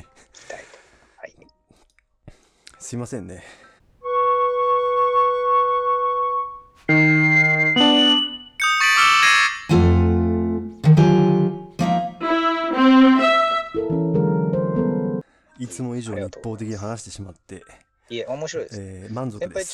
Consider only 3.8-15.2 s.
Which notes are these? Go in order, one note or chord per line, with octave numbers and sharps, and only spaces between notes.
B4 C#6
D#3 C7
B3 D4 F#7
D#6 G6 C#7
C#6 A6 B6 D7 F#7
D6 E6 F6 C#7 E7 G7
G#6 A#6 C7 D#7
F2 G#2 A3 F4 F#5 G#5
D3 D#3
D3 D#3 F#3 F4 G4 G#5
F3 A#3 D#4 E5
E4
C4
E5
E4 A4 A#4
E3 C#4
D3 E3 F#3 G#3 G#4 A#4
C5
G3 B3 A4 B4